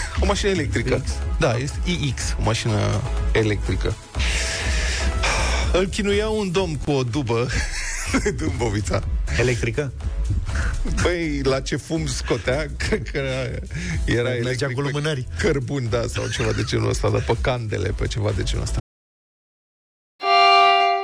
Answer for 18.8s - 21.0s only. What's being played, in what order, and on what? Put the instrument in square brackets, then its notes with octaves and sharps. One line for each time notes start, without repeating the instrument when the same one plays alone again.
[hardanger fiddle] G4 F5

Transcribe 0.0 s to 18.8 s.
o mașină electrică. Da, este iX, o mașină electrică. Îl chinuia un domn cu o dubă de Dâmbovița. Electrică? Băi, la ce fum scotea, cred că era, era Mergea electric cu pe lumânări. Cărbuni, da, sau ceva de genul ăsta, de pe candele, pe ceva de genul ăsta.